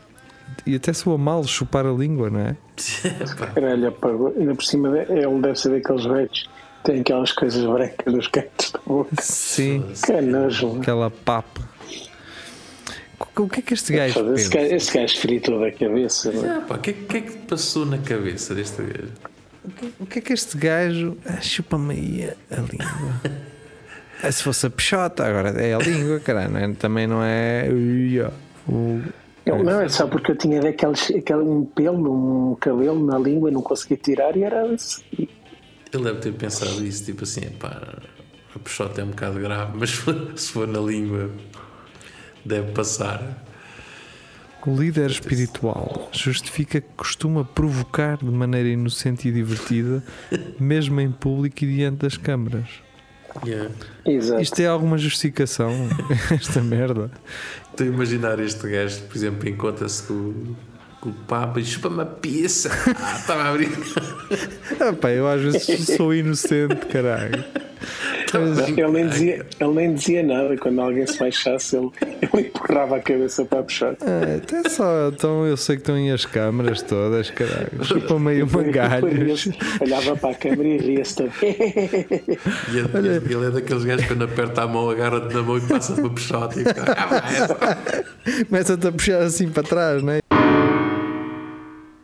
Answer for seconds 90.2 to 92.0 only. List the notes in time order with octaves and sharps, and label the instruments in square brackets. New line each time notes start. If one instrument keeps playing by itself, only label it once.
[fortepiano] G#2 B2 D3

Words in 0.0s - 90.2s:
E até soa mal chupar a língua, não é? Caralho, apagou. Ainda por cima, ele deve ser daqueles velhos que têm aquelas coisas brancas nos cantos da boca. Sim. Que nojo. Aquela papa. O que é que este gajo Foda-se, Esse gajo, esse gajo fritou da cabeça. Ah, o que, é- que é que passou na cabeça deste gajo? O que é que este gajo ah, chupa-me aí a língua? Ah, se fosse a peixota, agora é a língua, caralho, não é? também não é Eu- não, é só porque eu tinha daqueles, aquele, um pelo, um cabelo na língua, não conseguia tirar e era assim. Ele deve ter pensado isso, tipo assim, pá, a puxota é um bocado grave, mas se for na língua, deve passar. O líder espiritual justifica que costuma provocar de maneira inocente e divertida, mesmo em público e diante das câmaras. Yeah. Exato. Isto é alguma justificação? Esta merda. Estou a imaginar este gajo, por exemplo, encontra-se com, com o Papa e chupa-me a pizza. Ah, estava a brincar. Ah, pá, eu às vezes sou inocente, caralho. Ele nem, dizia, ele nem dizia nada quando alguém se baixasse, ele, ele empurrava a cabeça para puxar. Ah, até só, então eu sei que estão aí as câmaras todas, caralho. Chupa meio mangalhos. Olhava para a câmera e ria-se também. E ele, ele é daqueles gajos que quando aperta a mão, agarra-te na mão e passa para puxote. E fica, ah, Começa-te a puxar assim para trás, né?